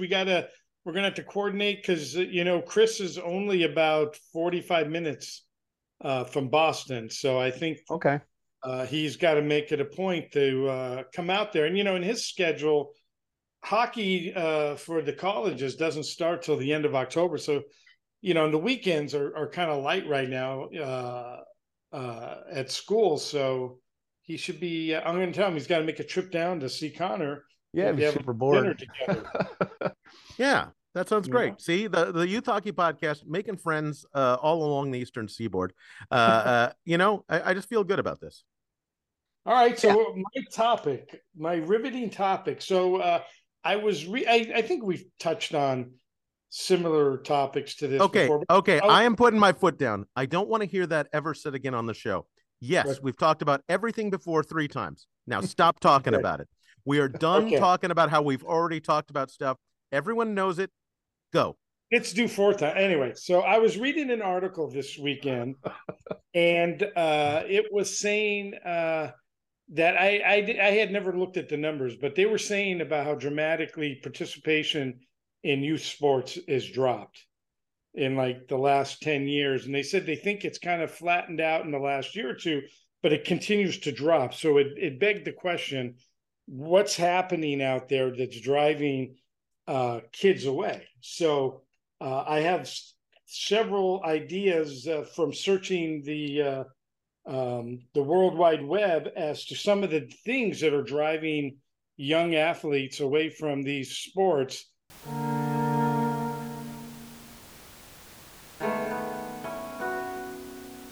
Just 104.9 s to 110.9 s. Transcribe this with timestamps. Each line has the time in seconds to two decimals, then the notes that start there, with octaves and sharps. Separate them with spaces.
105.05 D3 A#3
108.60 D#3 G#3 A3 B3
108.91 B3
109.44 C#4 E4
109.80 B3 F#4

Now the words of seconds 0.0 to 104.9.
We gotta we're gonna have to coordinate because you know Chris is only about forty five minutes uh, from Boston, so I think Okay. uh, he's got to make it a point to uh, come out there. And you know, in his schedule, hockey uh, for the colleges doesn't start till the end of October. So, you know, and the weekends are are kind of light right now uh, uh, at school. So he should be. I'm going to tell him he's got to make a trip down to see Connor. Yeah, be super bored. Yeah, that sounds Yeah. great. See the the youth hockey podcast, making friends uh, all along the eastern seaboard. Uh, uh, you know, I, I just feel good about this. All right, so my topic, my riveting topic. So uh, I was re- I, I think we've touched on similar topics to this Okay, before. okay, Oh. I am putting my foot down. I don't want to hear that ever said again on the show. Yes, Right. we've talked about everything before three times. Now stop talking about it. We are done Okay. talking about how we've already talked about stuff. Everyone knows it. Go. It's due do fourth time. Anyway, so I was reading an article this weekend, and uh, it was saying uh, that I, I I had never looked at the numbers, but they were saying about how dramatically participation in youth sports is dropped in like the last 10 years and they said they think it's kind of flattened out in the last year or two but it continues to drop so it, it begged the question what's happening out there that's driving uh, kids away so uh, i have s- several ideas uh, from searching the uh, um, the World Wide Web as to some of the things that are driving young athletes away from these sports.